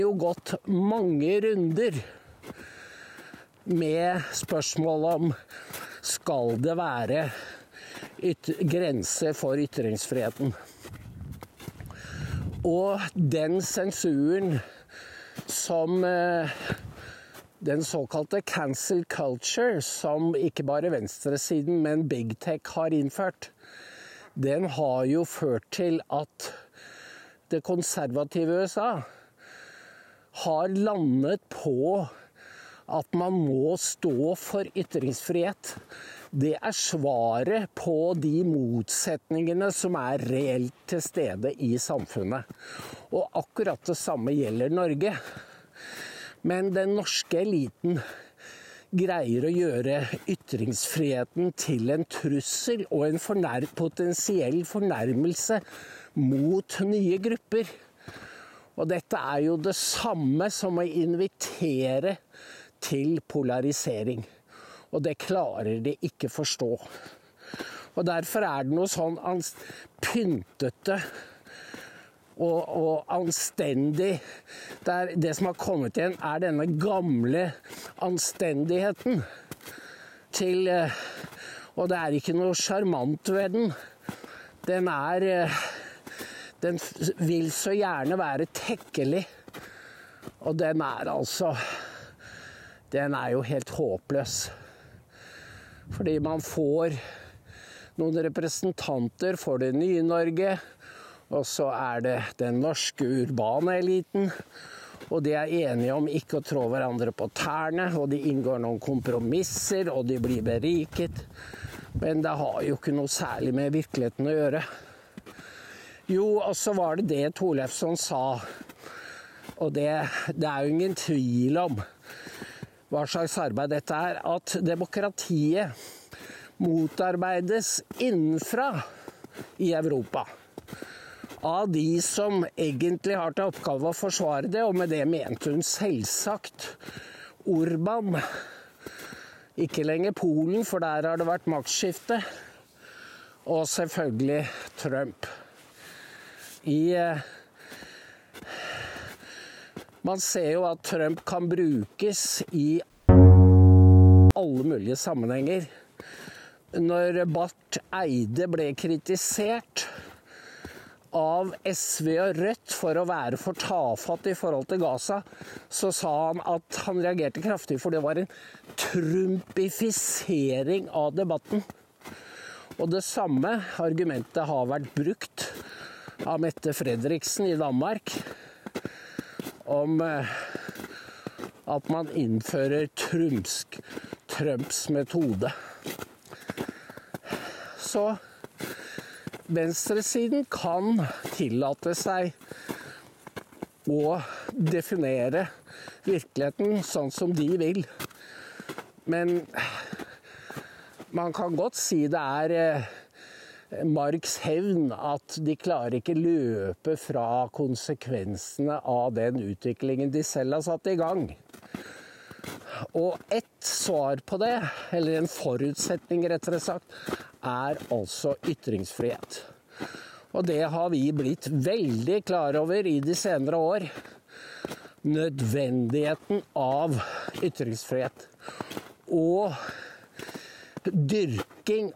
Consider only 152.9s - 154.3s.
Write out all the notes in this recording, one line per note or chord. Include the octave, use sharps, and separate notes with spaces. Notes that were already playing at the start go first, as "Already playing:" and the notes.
F#2